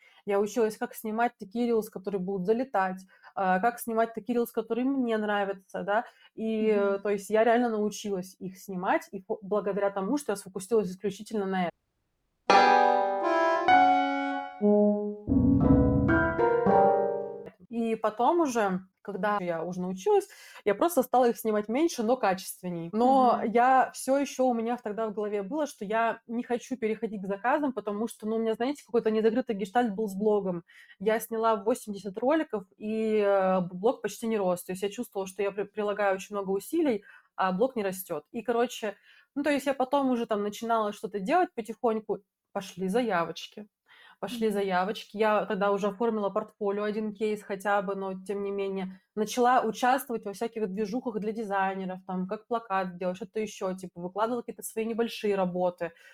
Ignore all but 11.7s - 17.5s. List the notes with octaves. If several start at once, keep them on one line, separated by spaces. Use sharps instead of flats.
G3 B3 G4 G#4
E4 F4
C#4 F#5
G#3
D#1 F#2 B2
E1 C#2 A2 D3 B4
E4 F6 G6
F4 A#4 B4
G3 G#4 A#4 C#5 D5 G5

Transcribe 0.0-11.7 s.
я училась, как снимать такие рилсы, которые будут залетать, как снимать такие рилсы, которые мне нравятся, да, и, mm-hmm. то есть, я реально научилась их снимать, и благодаря тому, что я сфокусировалась исключительно на